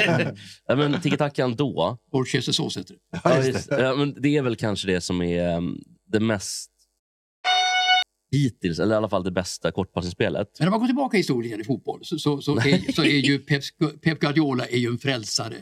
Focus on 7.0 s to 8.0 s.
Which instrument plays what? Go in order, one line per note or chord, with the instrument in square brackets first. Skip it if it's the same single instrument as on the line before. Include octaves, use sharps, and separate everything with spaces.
[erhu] F#5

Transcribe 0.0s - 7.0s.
ja, men tiki-taka ändå. Borchester sås heter det. Ja, Ja, just just, det. ja, men det är väl kanske det som är um, det mest